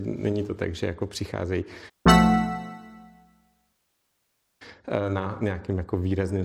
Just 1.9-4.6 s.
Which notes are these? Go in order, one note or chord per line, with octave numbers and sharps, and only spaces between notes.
B1 F3 A3 F#5 E6 B6